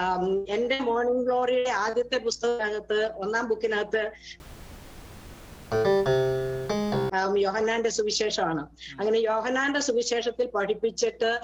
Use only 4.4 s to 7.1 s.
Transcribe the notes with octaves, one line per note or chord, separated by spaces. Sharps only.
A2
G3
C3
G#3
C2